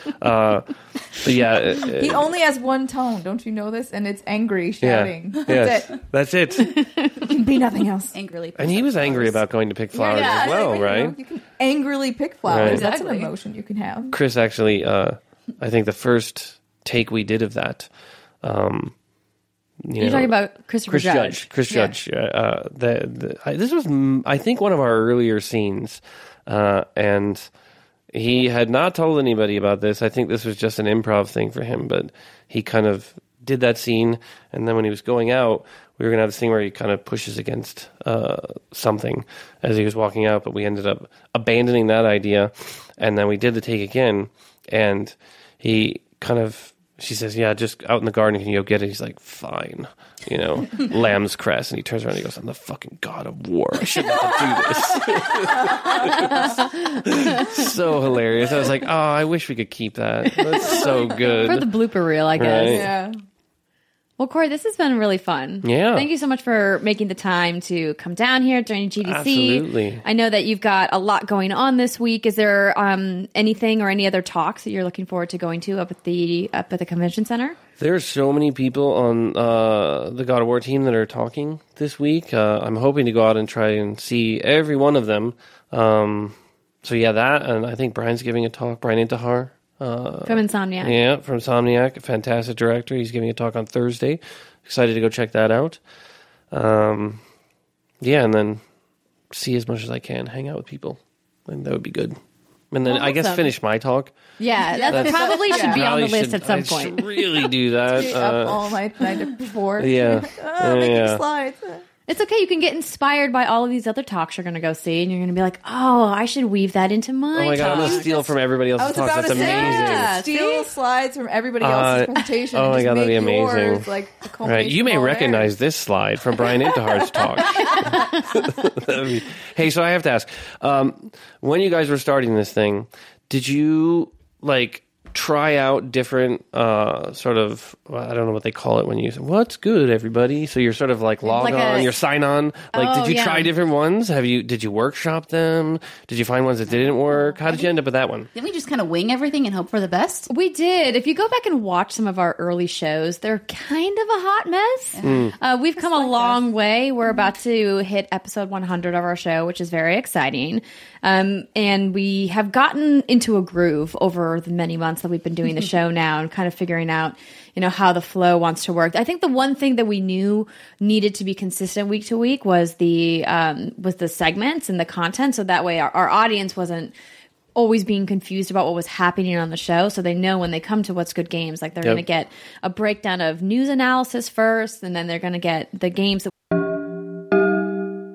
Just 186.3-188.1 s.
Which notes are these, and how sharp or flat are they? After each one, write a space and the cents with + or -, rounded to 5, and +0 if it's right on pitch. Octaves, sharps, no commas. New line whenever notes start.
F3 +0 G4 +0
G3 -25 G4 +0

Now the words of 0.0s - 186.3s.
Uh, but yeah, uh, He only has one tone, don't you know this? And it's angry yeah, shouting. yes, That's it. that's it. It can be nothing else. Angrily. And he was angry about going to pick flowers Yeah, as well, you know, right? You can angrily pick flowers. Right. That's an emotion you can have. Chris actually, uh, I think the first take we did of that. Um, you You're know, talking about Christopher Chris Judge. Judge. Chris Yeah. Judge. Uh, uh, the, the, I, this was, I think, one of our earlier scenes, uh, and he had not told anybody about this. I think this was just an improv thing for him, but he kind of did that scene, and then when he was going out, we were going to have this thing where he kind of pushes against uh, something as he was walking out, but we ended up abandoning that idea, and then we did the take again, and he kind of she says, "Yeah, just out in the garden. Can you go get it?" He's like, "Fine." You know, lamb's crest, and he turns around and he goes, "I'm the fucking god of war. I shouldn't have to do this." so hilarious. I was like, "Oh, I wish we could keep that. That's so good." For the blooper reel, I guess. Right. Yeah. Well, Cory, this has been really fun. Yeah. Thank you so much for making the time to come down here during GDC. Absolutely. I know that you've got a lot going on this week. Is there um, anything or any other talks that you're looking forward to going to up at the up at the convention center? There's so many people on uh, the God of War team that are talking this week. Uh, I'm hoping to go out and try and see every one of them. Um, so yeah, that and I think Brian's giving a talk. Brian Intihar, uh, From Insomniac. yeah, from Somniac, a fantastic director. He's giving a talk on Thursday. Excited to go check that out. Um, yeah, and then see as much as I can, hang out with people. I think that would be good. And then Well, I guess awesome. finish my talk. Yeah, that probably should be on the list should- at some I point. should really do that. Stay Uh, up all night night before. yeah. oh, making Yeah. slides. It's okay. You can get inspired by all of these other talks you're going to go see, and you're going to be like, "Oh, I should weave that into my Oh my god, I'm gonna steal from everybody else's was talks. That's amazing. Yeah. steal see? slides from everybody else's Uh, presentation. oh my just God, that'd be amazing. yours, like, the Right, you may recognize theirs. this slide from Brian Intihar's talk. Be- hey, so I have to ask, um, when you guys were starting this thing, did you like try out different uh, sort of well, I don't know what they call it when you say, "What's good, everybody?" So you're sort of like log Like on, a- your sign on. Like, Oh, did you yeah. try different ones? Have you did you workshop them? Did you find ones that didn't work? How did you end up with that one? Didn't we just kind of wing everything and hope for the best? We did. If you go back and watch some of our early shows, they're kind of a hot mess. Hmm. Uh, we've come a long way. We're about to hit episode 100 of our show, which is very exciting. Um, and we have gotten into a groove over the many months months that we've been doing the show now and kind of figuring out, you know, how the flow wants to work. I think the one thing that we knew needed to be consistent week to week was the um, was the segments and the content, so that way our, our audience wasn't always being confused about what was happening on the show so they know when they come to what's good games like they're Yep. going to get a breakdown of news analysis first and then they're going to get the games that